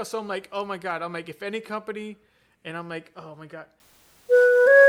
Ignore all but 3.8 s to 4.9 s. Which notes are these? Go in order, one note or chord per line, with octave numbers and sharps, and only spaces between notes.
B4
C#5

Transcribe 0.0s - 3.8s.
So I'm like, oh my god. I'm like, if any company, and I'm like, oh my god.